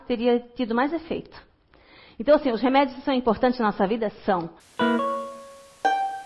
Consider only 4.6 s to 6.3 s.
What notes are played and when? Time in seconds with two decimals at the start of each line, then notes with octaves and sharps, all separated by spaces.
4.79 A#3 E4 B4
4.99 C#5
5.85 G5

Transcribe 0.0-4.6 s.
teria tido mais efeito. Então, assim, os remédios são importantes na nossa vida? São.